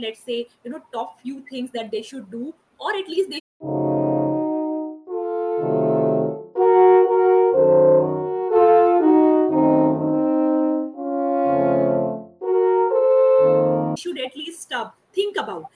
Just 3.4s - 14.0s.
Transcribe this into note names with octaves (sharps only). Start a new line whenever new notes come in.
F#2 C#3 F3 A3 D#4 F#4
F4 A4
C3 D#3 F#3 A3
F#4 A#4
F#4 A#4
F#2 D#3 F#3 A4 C5
F#4 A#4
F4 A4
D#4 F#4
F#2 D#3 A3 C4 D#4
C4 D#4
C#4 F4
F2 C#3 F3 A3
F#4 A#4
A4 C5
F2 D#3 A#3